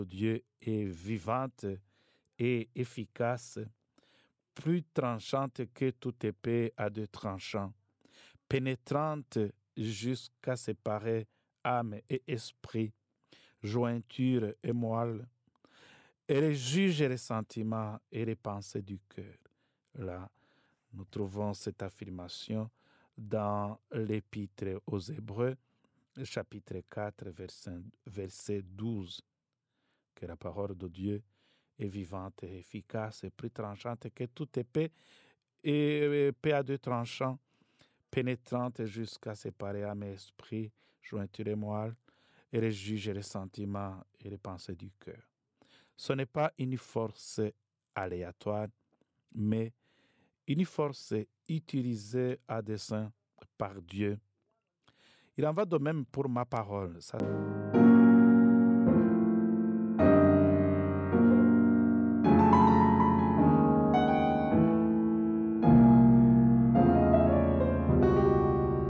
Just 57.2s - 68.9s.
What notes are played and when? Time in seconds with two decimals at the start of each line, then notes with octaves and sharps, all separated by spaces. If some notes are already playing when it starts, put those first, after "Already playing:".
Already playing: G#2 D#3 G3 C4 A#4
57.74 A#2 F#3 A#3 C#4 A#4
58.86 A2 F3 A3 C4 C5
59.99 F#2 D3 G3 C4 D#5
61.12 A#2 F#3 A#3 D4 A#4
61.31 C5
62.24 F2 C#3 F#3 A3 G#5
62.39 A5
62.53 B5
62.61 A5
62.67 A#5
62.81 B5
63.00 B5
63.19 G#5
63.37 D#2 D#3 G#3 C#4
63.94 F#5
64.08 G5
64.51 A2 E3 A3
65.62 C2 A#2 F3 A#3 G#5
66.75 E2 C#3 F3 A3 C4 F5
66.94 D#5
67.13 E5
67.26 C#5
67.32 D5
67.60 C5
67.88 C#2 B2 G3
68.02 F#4
68.16 G4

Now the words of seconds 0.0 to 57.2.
Dieu est vivante et efficace, plus tranchante que toute épée à deux tranchants, pénétrante jusqu'à séparer âme et esprit, jointure et moelle. Elle juge les sentiments et les pensées du cœur. Là, nous trouvons cette affirmation dans l'Épître aux Hébreux, chapitre 4, verset, 12, que la parole de Dieu est vivante et efficace et plus tranchante que toute épée et épée à deux tranchants, pénétrante jusqu'à séparer âme et esprit, jointure et moelle, et les juger les sentiments et les pensées du cœur. Ce n'est pas une force aléatoire, mais une force utilisée à dessein par Dieu. Il en va de même pour ma parole. Ça,